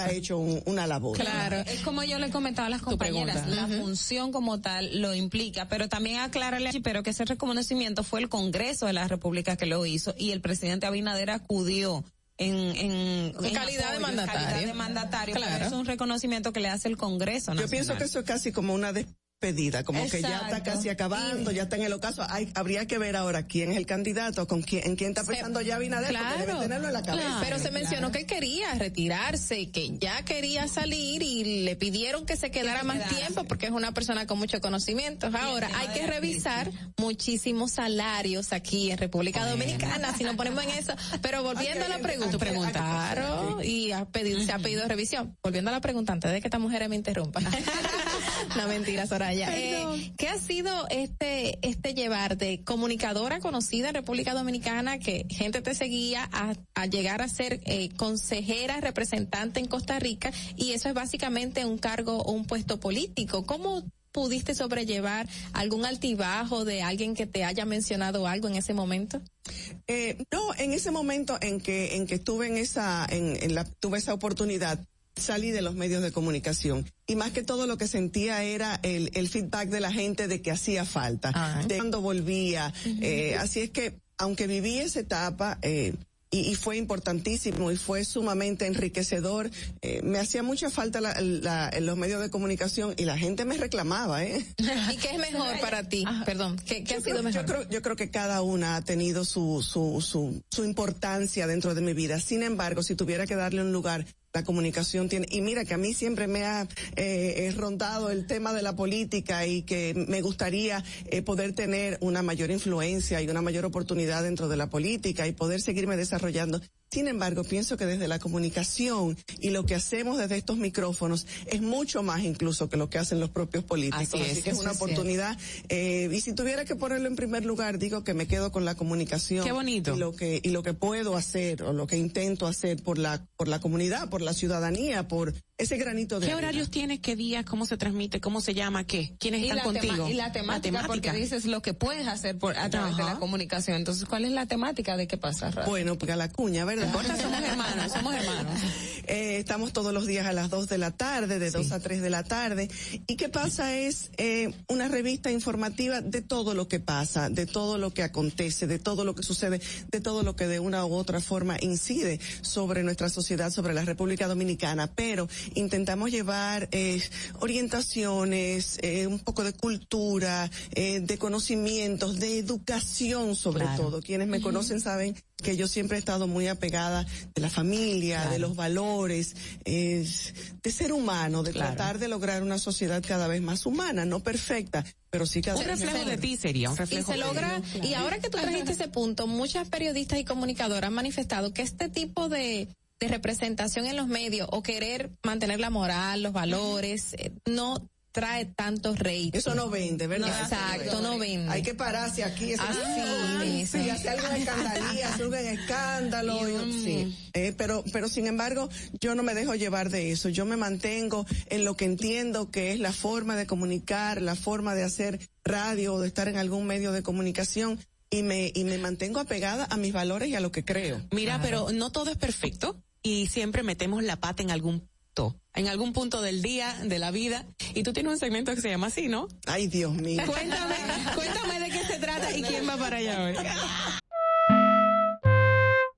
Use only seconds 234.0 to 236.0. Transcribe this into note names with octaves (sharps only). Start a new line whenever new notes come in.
E5
G#3 B3
G#2 C5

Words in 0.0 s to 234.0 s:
ha hecho un- una labor. Claro, es como yo le comentaba a las compañeras, la función como tal lo implica, pero también aclararle a pero que ese reconocimiento fue el Congreso de la República que lo hizo y el presidente Abinader acudió en, en, En calidad de en mandatario. calidad de mandatario, Claro. pero es un reconocimiento que le hace el Congreso Yo pienso que eso es casi como una despedida, como que ya está casi acabando, ya está en el ocaso. Hay, habría que ver ahora quién es el candidato, con quién, en quién está pensando ya Abinader, porque debe tenerlo en la cabeza. Pero se mencionó que quería retirarse, que ya quería salir y le pidieron que se quedara más tiempo porque es una persona con muchos conocimientos. Ahora, hay que revisar muchísimos salarios aquí en República Dominicana, si nos ponemos en eso. Pero volviendo a la pregunta, preguntaron y ha pedido, se ha pedido revisión. Volviendo a la pregunta, antes de que esta mujer me interrumpa. no mentira, Soraya. Eh, ¿Qué ha sido este, este llevar de comunicadora conocida en República Dominicana que gente te seguía a, a llegar a ser eh, consejera representante en Costa Rica y eso es básicamente un cargo o un puesto político? ¿Cómo pudiste sobrellevar algún altibajo de alguien que te haya mencionado algo en ese momento? Eh, no, en ese momento en que en que estuve en esa en, en la tuve esa oportunidad salí de los medios de comunicación y más que todo lo que sentía era el, el feedback de la gente de que hacía falta de cuando volvía eh, así es que aunque viví esa etapa eh, y, y fue importantísimo y fue sumamente enriquecedor. Eh, me hacía mucha falta la, la, los medios de comunicación y la gente me reclamaba, ¿eh? ¿Y qué es mejor para ti? Perdón, ¿qué, qué ha sido creo, mejor? Yo creo, yo creo que cada una ha tenido su, su, su, su importancia dentro de mi vida. Sin embargo, si tuviera que darle un lugar, la comunicación tiene, y mira que a mí siempre me ha eh, rondado el tema de la política y que me gustaría eh, poder tener una mayor influencia y una mayor oportunidad dentro de la política y poder seguirme desarrollando. Sin embargo, pienso que desde la comunicación y lo que hacemos desde estos micrófonos es mucho más incluso que lo que hacen los propios políticos. Así es, que es una es oportunidad. Eh, y si tuviera que ponerlo en primer lugar, digo que me quedo con la comunicación. Qué bonito. Y lo que, y lo que puedo hacer o lo que intento hacer por la, por la comunidad, por la ciudadanía, por ese granito de ¿Qué arena. horarios tienes? ¿Qué días? ¿Cómo se transmite? ¿Cómo se llama? ¿Qué? ¿Quiénes y están la, tema- contigo? y la temática, porque dices lo que puedes hacer por, a través de la comunicación. Entonces, ¿cuál es la temática de qué pasa, Rafa? Bueno, pues a la cuña, ¿verdad? Somos hermanos, somos hermanos. Eh, estamos todos los días a las 2 de la tarde, de 2 a 3 de la tarde. Y qué pasa es eh, una revista informativa de todo lo que pasa, de todo lo que acontece, de todo lo que sucede, de todo lo que de una u otra forma incide sobre nuestra sociedad, sobre la República Dominicana. Pero intentamos llevar eh, orientaciones, eh, un poco de cultura, eh, de conocimientos, de educación sobre todo. Quienes me conocen saben que yo siempre he estado muy apegada de la familia, de los valores, eh, de ser humano, de tratar de lograr una sociedad cada vez más humana, no perfecta, pero sí cada Un reflejo mejor. de ti sería, un Y reflejo. se logra, y ahora que tú trajiste ese punto, muchas periodistas y comunicadoras han manifestado que este tipo de, de representación en los medios o querer mantener la moral, los valores, eh, no trae tantos rating. Eso no vende, ¿verdad? Exacto, no vende. Hay que pararse aquí. ese- Así sí, hacer algún escandalía, hacer un escándalo. Y un- sí. Eh, pero, pero sin embargo, yo no me dejo llevar de eso. Yo me mantengo en lo que entiendo que es la forma de comunicar, la forma de hacer radio o de estar en algún medio de comunicación y me, y me mantengo apegada a mis valores y a lo que creo. Mira, pero no todo es perfecto y siempre metemos la pata en algún punto, en algún punto del día, de la vida. Y tú tienes un segmento que se llama así, ¿no? Ay, Dios mío. Cuéntame, cuéntame de qué se trata y quién va para allá hoy.